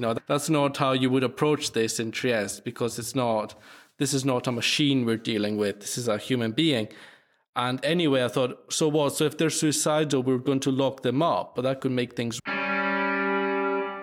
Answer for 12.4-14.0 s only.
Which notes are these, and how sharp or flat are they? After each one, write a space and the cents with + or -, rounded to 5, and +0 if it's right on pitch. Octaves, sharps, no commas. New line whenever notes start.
G3 +0 C#4 +0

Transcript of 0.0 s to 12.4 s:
You know, that's not how you would approach this in Trieste because it's not, this is not a machine we're dealing with. This is a human being. And anyway, I thought, so what? So if they're suicidal, we're going to lock them up, but that could make things